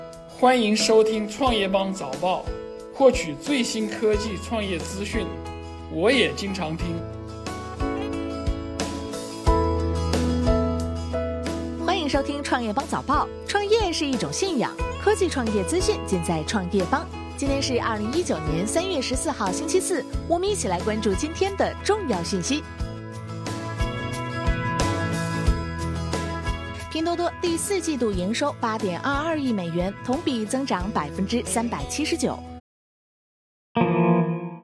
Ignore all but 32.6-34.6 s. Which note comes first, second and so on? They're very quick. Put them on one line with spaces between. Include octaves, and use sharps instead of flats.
A#3 F3 E3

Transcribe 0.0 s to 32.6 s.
欢迎收听创业邦早报，获取最新科技创业资讯。我也经常听。欢迎收听创业邦早报。创业是一种信仰，科技创业资讯尽在创业邦。今天是二零一九年三月十四号，星期四。我们一起来关注今天的重要信息。拼多多第四季度营收八点二二亿美元，同比增长百分之三百七十九。